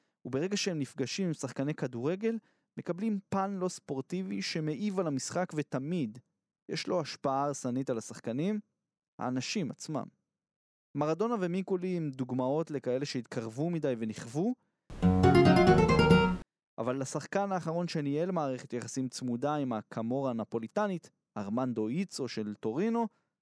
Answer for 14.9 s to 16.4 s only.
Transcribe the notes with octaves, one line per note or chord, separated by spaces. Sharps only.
F#2
C#3 F#4
F4
F#3 D#4
F4
D#2 F#4
A4
D#2 C5
A#4
F#3 A#4